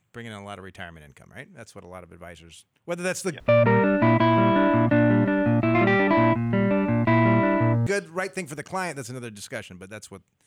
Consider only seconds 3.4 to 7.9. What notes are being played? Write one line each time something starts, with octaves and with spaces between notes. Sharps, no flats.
A#2 D5
G3 A#4
D4
A#2 E4
A#2 E4
G3
D4
A#2
A#2 D4
G3
D4
A#2
A#2 E4
F4
G3
G4
D4
E4
A#2
A#2
G3
D4
A#2
A#2 E4
G3
D4
A#2